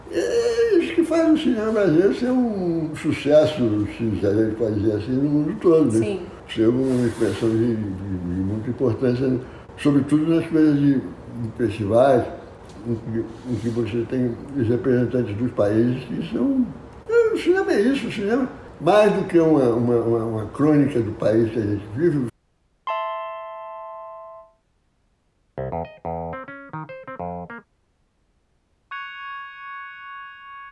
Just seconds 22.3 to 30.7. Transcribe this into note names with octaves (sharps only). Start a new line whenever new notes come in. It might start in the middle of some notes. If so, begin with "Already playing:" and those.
E5 A5 C6
C2
E2
D#5
E2
C4
C#4
D#3
C5
C4
F2
A#3
C#6 F#6 G#6 C#7 F7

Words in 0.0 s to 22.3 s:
É isso que faz o cinema brasileiro ser um sucesso, se a gente pode dizer assim, no mundo todo, né? Sim. Ser uma expressão de, de, de muita importância, sobretudo nas coisas de festivais em que, em que você tem os representantes dos países que são. É, o cinema é isso, o cinema, mais do que uma, uma, uma, uma crônica do país que a gente vive, o